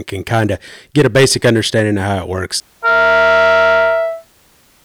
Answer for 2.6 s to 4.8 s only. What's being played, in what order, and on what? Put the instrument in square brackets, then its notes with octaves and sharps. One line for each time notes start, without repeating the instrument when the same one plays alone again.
[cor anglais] A#4 [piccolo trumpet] E5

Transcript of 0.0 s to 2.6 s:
and can kind of get a basic understanding of how it works,